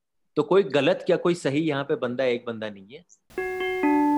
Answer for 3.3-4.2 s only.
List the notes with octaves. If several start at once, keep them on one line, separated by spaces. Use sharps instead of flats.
F#4
F#4
D4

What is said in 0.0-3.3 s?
तो कोई गलत क्या कोई सही यहाँ पे बंदा एक बंदा नहीं है।